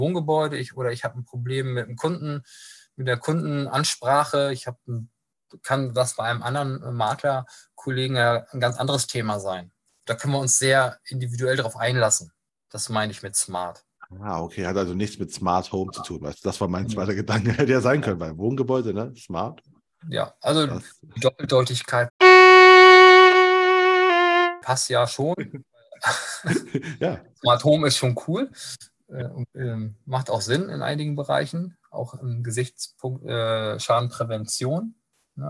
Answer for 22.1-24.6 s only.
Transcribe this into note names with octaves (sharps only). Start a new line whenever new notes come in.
F#4
F#4
F4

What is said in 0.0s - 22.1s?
Wohngebäude ich, oder ich habe ein Problem mit dem Kunden, mit der Kundenansprache, ich habe kann das bei einem anderen Maklerkollegen ja ein ganz anderes Thema sein. Da können wir uns sehr individuell darauf einlassen. Das meine ich mit smart. Ah, okay, hat also nichts mit Smart Home zu tun. Das war mein zweiter Gedanke, hätte ja sein können, weil Wohngebäude, ne? Smart. Ja, also das. die Doppeldeutigkeit